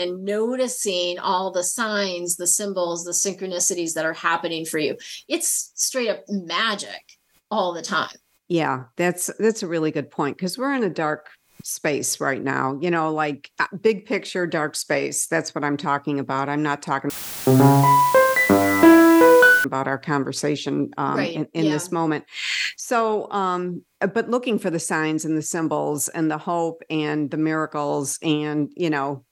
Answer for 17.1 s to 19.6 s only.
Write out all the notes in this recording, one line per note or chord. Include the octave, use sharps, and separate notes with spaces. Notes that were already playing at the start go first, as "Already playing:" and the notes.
C3
C#3
B5
C5
B6
G2
E4
B4
F#6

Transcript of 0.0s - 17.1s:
and noticing all the signs the symbols the synchronicities that are happening for you it's straight up magic all the time yeah that's that's a really good point because we're in a dark space right now you know like uh, big picture dark space that's what i'm talking about i'm not talking